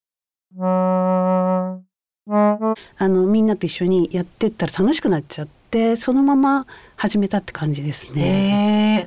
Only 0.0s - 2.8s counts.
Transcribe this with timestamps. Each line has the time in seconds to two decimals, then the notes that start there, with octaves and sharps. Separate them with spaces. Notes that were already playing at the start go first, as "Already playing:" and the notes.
0.54 F#3
2.30 G#3
2.59 A3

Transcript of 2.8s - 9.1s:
あのみんなと一緒にやってったら楽しくなっちゃってそのまま始めたって感じですね。